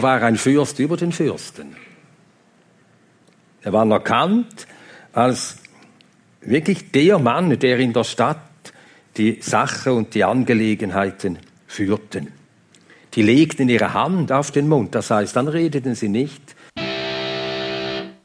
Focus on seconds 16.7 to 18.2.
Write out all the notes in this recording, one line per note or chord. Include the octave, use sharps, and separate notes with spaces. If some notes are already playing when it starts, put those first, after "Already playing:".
G3 E4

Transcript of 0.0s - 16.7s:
war ein Fürst über den Fürsten. Er war erkannt als wirklich der Mann, der in der Stadt die Sache und die Angelegenheiten führten. Die legten ihre Hand auf den Mund, das heißt, dann redeten sie nicht,